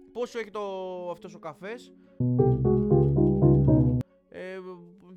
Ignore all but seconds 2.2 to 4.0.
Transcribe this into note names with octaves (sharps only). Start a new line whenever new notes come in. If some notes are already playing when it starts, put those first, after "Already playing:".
Already playing: B2
C2 G4 A4
G#3 F#4 G#4
C#2 F4 G4
G3 D#4 F4
C#2 D#4 F4
B2 C#4 D#4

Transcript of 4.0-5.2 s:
Ε,